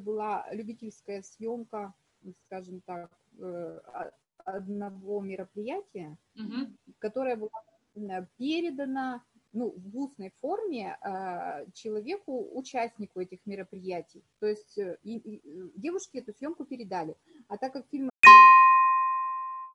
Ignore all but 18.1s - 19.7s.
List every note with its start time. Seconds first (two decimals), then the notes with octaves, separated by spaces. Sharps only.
18.23 C6 A#6 D#7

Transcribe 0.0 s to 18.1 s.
была любительская съемка, скажем так, э, одного мероприятия, угу. которое было передано ну, в устной форме э, человеку, участнику этих мероприятий. То есть э, и, и, девушке эту съемку передали. А так как фильм